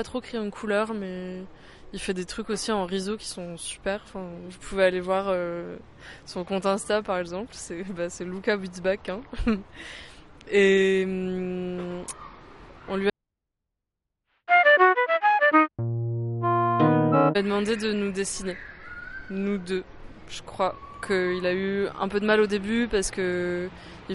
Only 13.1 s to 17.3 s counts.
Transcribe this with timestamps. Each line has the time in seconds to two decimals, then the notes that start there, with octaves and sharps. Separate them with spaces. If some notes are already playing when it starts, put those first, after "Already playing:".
14.49 F5
14.64 D5
14.79 F#4
14.96 B4
15.07 E5
15.22 G#5
15.40 D5
15.53 D#4
15.79 A#2
16.42 F4
16.80 D#3 B3
17.12 D3 C#4 E6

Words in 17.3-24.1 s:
a demandé de nous dessiner, nous deux. Je crois qu'il a eu un peu de mal au début parce que il